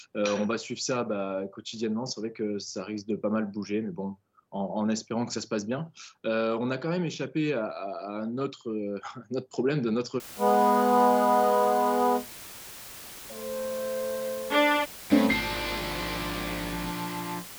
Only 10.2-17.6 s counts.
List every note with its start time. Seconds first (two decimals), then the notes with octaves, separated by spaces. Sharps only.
10.39 G#3 B3
13.31 A3 C5
14.51 D4
15.11 G2 A3 C4 C#4
15.30 G#1 F3 D4 C7